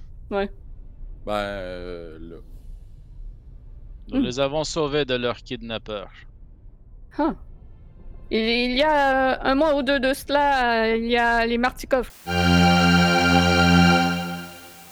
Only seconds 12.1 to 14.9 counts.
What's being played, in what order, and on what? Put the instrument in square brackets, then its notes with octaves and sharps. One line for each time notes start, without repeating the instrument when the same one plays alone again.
[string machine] F2 G5 F6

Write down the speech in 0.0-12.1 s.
Ouais. Ben, euh, là. Nous les avons sauvés de leur kidnappeur. Il, y a un mois ou deux de cela, euh, il y a les Martikov